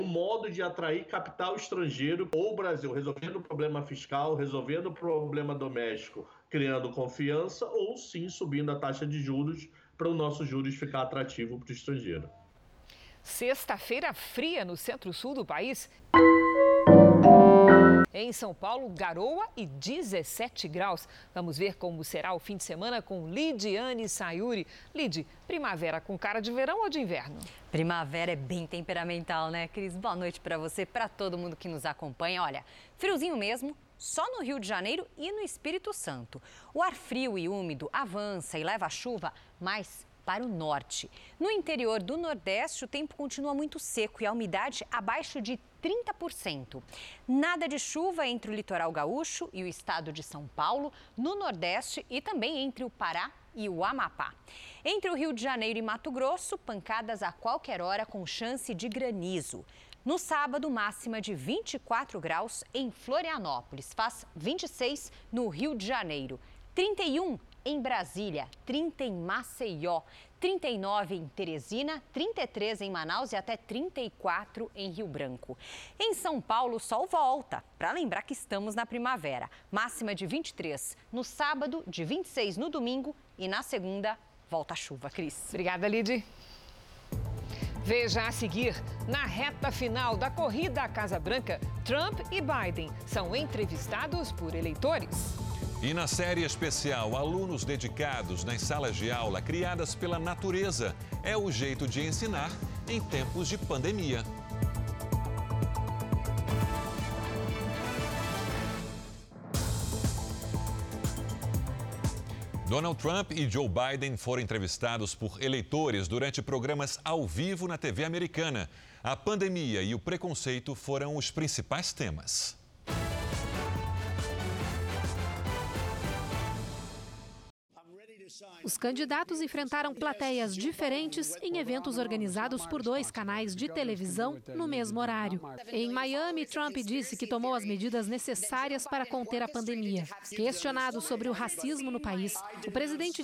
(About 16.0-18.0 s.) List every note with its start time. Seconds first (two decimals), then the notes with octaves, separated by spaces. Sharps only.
16.14 E4 B4 C6 B6
16.56 C#5
16.87 C#2 G#2 E3 F#3 C#4 D5
17.23 D1 G3 F5 F#5
17.68 F2 E6 F#6 A#6